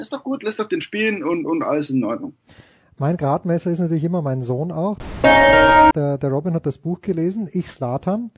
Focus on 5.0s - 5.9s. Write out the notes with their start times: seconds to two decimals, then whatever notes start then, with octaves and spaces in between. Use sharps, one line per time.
5.24 C#4 D#4
5.53 A#4
5.68 D#4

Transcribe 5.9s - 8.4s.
Der, der Robin hat das Buch gelesen, ich Slatan.